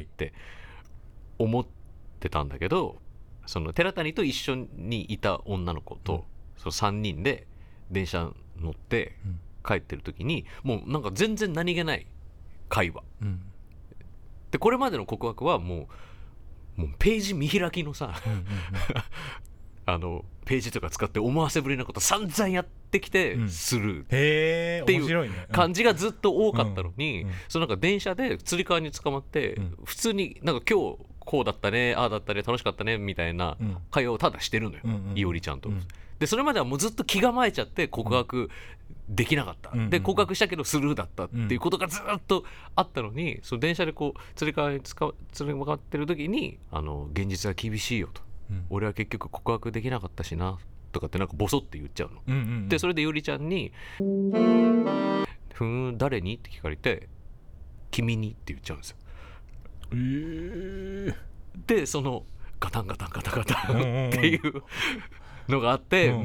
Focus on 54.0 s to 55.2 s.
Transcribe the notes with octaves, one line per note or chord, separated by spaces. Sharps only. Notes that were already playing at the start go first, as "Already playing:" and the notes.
Already playing: G3
F3 A3 A#3
D#3 G3 C4